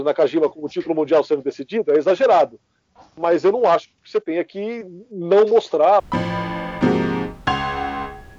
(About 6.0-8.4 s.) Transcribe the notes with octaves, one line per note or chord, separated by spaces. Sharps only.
A1 F3 B5
G#2 C3 F3 G#3 A#3 F#4
C#2 F#5 C6 G#6 F7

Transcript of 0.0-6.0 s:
na Nakajima com o título mundial sendo decidido, é exagerado. Mas eu não acho que você tenha que não mostrar